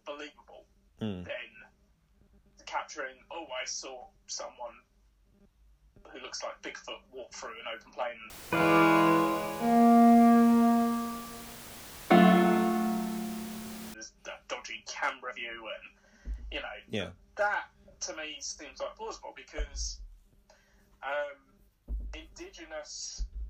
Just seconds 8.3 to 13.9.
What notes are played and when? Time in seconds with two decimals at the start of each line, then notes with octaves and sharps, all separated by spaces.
8.53 E3 G#3 B4 C#5 D5 F5
9.61 A#3
12.10 F#3 A3 F4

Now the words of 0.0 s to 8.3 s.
believable Mm. than capturing. Oh, I saw someone who looks like Bigfoot walk through an open plain, and